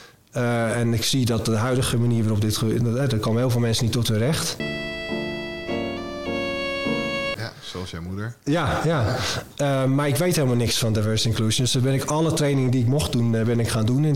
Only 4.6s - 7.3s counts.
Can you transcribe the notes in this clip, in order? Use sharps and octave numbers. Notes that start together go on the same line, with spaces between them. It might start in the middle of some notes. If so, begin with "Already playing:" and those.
Already playing: D2 D3 F3 E5
D2 D3 F3
G2 F3 A#3 C#4 C#5
D5
G2 F3 A#3 C#4 C#5
D2 C#3 E3 A#3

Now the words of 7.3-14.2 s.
Ja, zoals jouw moeder. Ja, ja. Uh, maar ik weet helemaal niks van diverse inclusion. Dus dan ben ik alle trainingen die ik mocht doen, ben ik gaan doen in